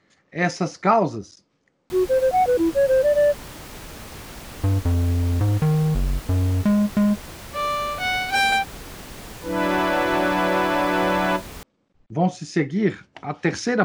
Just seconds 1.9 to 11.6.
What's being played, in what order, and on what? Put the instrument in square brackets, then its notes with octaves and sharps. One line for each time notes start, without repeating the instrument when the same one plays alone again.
[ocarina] F#4
C5
C5
F#5
B4
E4
C#5
C5
D5
D5
[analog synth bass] G2
F2
G#2
D#3
F#1
F#2
G#3
G#3
[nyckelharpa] D5
F#5
G5
[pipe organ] F#3 D4 E4 B4